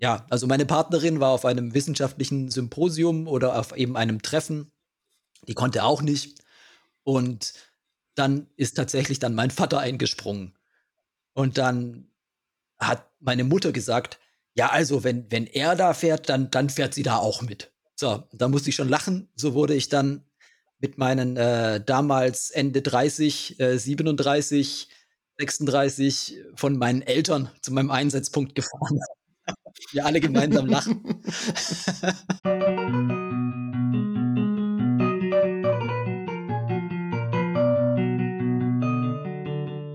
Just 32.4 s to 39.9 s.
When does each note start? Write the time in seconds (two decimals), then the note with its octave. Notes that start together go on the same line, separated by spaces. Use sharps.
32.45 F#3 D5
32.61 D5
32.67 F#3
32.78 A#4
32.88 B2
32.93 B4
33.09 F#3 D#5
33.31 B2
33.51 B2
33.73 B2
33.94 G#3
34.15 B2
34.37 G#3
34.58 G#3
34.79 B2
35.00 F#3 D#5
35.21 F#3
35.32 D5
35.43 F#3
35.64 A#2 D5
35.72 B4
35.81 A#4
35.84 A#2 B4
36.06 F#3
36.27 F3 A#4
36.49 A#2 G#4
36.69 F3 F#4
36.91 F3
37.12 A#2 A#4
37.33 F3 B4
37.55 B2 D5
37.76 B2
37.97 F#3
38.19 F#3
38.40 B2
38.61 B2
38.82 D3 D#5
39.03 D3
39.25 F#3
39.46 D3
39.67 D3